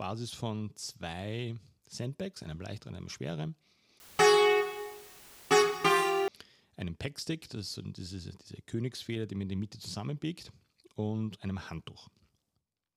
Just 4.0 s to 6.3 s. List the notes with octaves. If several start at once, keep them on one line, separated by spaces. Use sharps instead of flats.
F#4 G#4
F#4 G#4
F4 G4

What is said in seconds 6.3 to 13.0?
einem Packstick, das ist diese, diese Königsfeder, die man in der Mitte zusammenbiegt, und einem Handtuch.